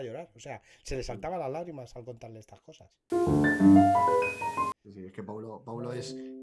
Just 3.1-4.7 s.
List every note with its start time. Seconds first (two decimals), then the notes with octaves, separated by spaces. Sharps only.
3.12 F4
3.26 D2
3.44 A6
3.60 G2
3.76 F5
3.95 B5
4.08 B4
4.22 D#7
4.41 A#5
4.57 C6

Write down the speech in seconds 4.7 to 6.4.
Sí, es que Paulo, Paulo, es,